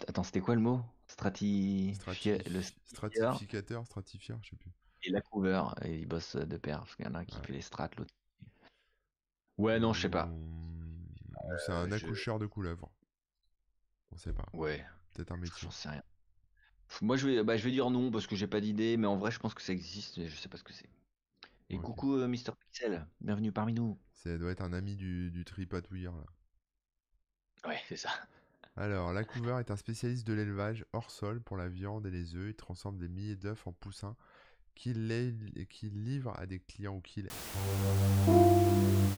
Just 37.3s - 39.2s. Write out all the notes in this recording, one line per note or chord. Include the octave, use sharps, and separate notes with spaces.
G2
E4 F4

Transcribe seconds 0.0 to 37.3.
Attends, c'était quoi le mot? Strati... Le stratificateur, stratifieur, je sais plus. Et la couvert, et ils bossent de pair, parce qu'il y en a un qui fait les strats, l'autre. Ouais, non, je sais pas. C'est un euh, accoucheur de couleuvre. On sait pas. Ouais. Peut-être un métier. J'en sais rien. Moi, je vais, bah, je vais dire non parce que j'ai pas d'idée, mais en vrai, je pense que ça existe, mais je sais pas ce que c'est. Et coucou, euh, Mister Pixel, bienvenue parmi nous. Ça doit être un ami du, du tripatouilleur, là. Ouais, c'est ça. Alors, la couveur est un spécialiste de l'élevage hors sol pour la viande et les œufs. Il transforme des milliers d'œufs en poussins qu'il livre à des clients ou